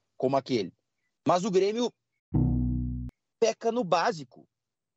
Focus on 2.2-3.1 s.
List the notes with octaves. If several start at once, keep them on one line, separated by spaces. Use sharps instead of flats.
B1 B2 D#3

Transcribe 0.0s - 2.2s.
como aquele. Mas o Grêmio